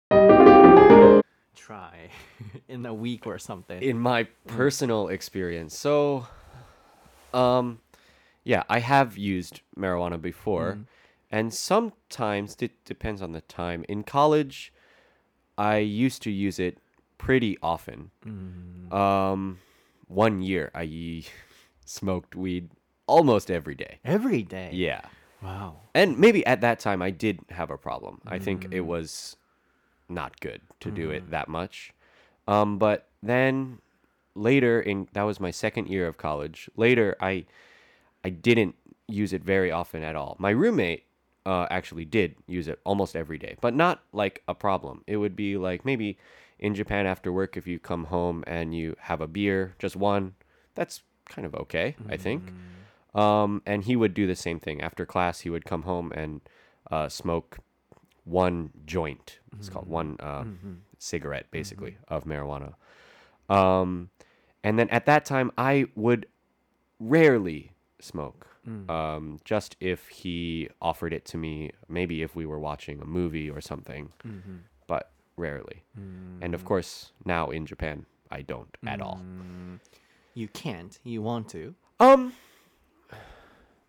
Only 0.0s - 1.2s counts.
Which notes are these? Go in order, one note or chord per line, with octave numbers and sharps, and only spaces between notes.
G3 D#5
G4
C4 F4
G4
F3 G4
G#4
G#3 D4 A#4
C5